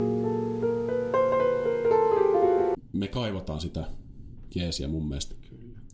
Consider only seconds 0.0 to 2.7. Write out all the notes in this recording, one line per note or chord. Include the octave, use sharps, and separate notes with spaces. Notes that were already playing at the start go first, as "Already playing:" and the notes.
Already playing: A#2 F#3 A#3 G#4
A4
A#4
B4
C5
C5
B4
A#4
A#4
A4
G#4
G4
F4
F#4
F#4